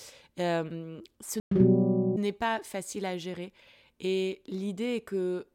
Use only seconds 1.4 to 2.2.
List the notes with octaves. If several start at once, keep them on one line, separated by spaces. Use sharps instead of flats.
B2 F#3 G3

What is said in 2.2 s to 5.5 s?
n'est pas facile à gérer. Et l'idée est que